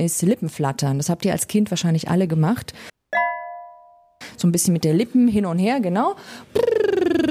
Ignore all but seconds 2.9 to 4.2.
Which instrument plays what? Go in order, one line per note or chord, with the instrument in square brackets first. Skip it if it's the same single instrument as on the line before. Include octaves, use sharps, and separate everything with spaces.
[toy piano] D#5 F5 B5